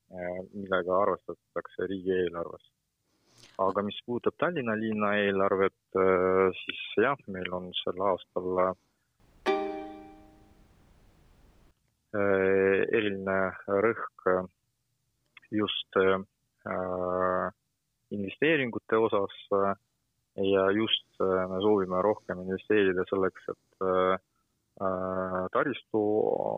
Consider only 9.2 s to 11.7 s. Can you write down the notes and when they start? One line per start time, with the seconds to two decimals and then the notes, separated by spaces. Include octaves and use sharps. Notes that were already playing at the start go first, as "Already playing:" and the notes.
9.46 G#3 D#4 G4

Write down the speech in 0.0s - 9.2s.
millega arvestatakse riigieelarves. aga mis puudutab Tallinna linna eelarvet, äh, siis jah, meil on sel aastal